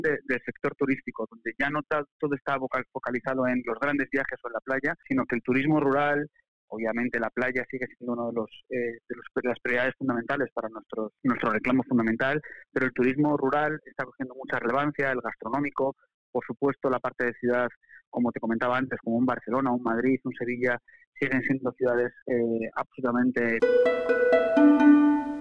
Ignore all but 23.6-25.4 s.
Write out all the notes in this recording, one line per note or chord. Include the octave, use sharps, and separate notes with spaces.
B4
E5
B4
E5
D4
D4